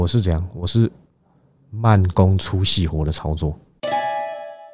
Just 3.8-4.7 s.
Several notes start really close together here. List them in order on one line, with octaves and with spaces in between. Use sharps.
D5 E5 G#5